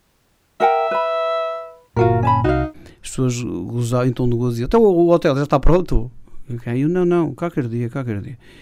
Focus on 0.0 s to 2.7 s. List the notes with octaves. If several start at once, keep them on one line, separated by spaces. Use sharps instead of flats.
A#4 E5 F#5 G5
B4 B5
G1 A#2 F4 F#4 A#4
C#4 A5 B5
C2 D#4 F#4 F5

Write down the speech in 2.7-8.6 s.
as pessoas gozavam, então gozo então o hotel já está pronto? Okay? Eu, não, não, qualquer dia, qualquer dia.